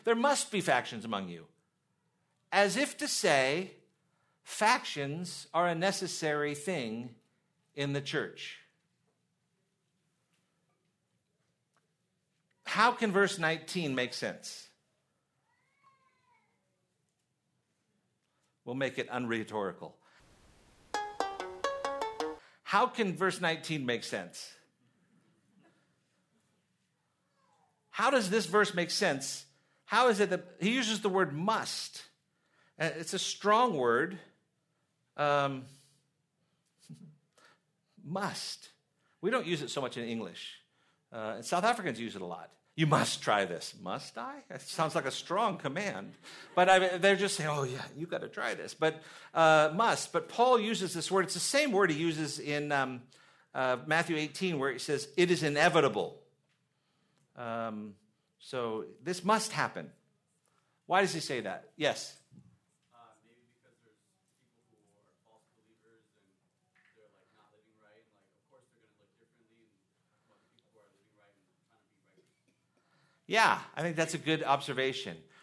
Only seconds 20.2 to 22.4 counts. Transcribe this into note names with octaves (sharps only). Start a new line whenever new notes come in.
G#4
G4
F#3
C#5
C#4
A4
D#3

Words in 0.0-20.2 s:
There must be factions among you. As if to say, factions are a necessary thing in the church. How can verse 19 make sense? We'll make it unrhetorical.